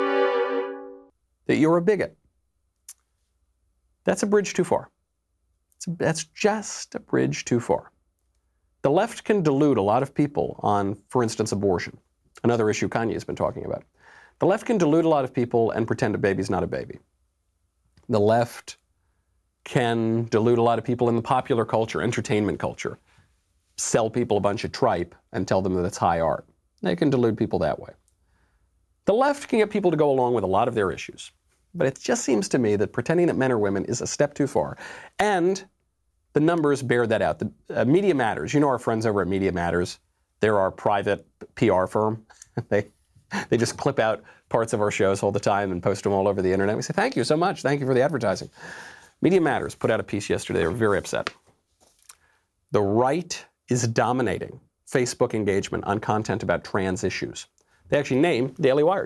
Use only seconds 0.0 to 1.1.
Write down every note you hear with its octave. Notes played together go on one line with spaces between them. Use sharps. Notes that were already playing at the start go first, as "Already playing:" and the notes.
Already playing: C#4 G4 B4 D5